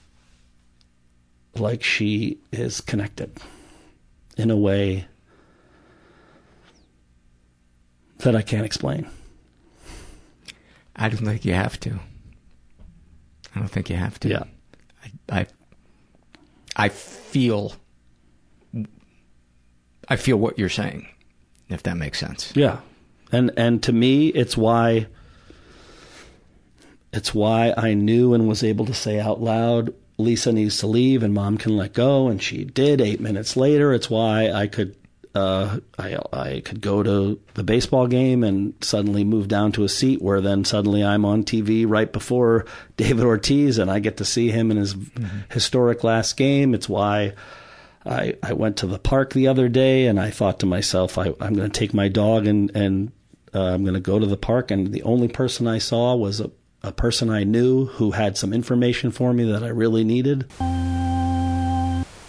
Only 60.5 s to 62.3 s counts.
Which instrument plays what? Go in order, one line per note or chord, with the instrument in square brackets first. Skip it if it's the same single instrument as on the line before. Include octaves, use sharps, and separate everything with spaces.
[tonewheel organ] F2 C4 G5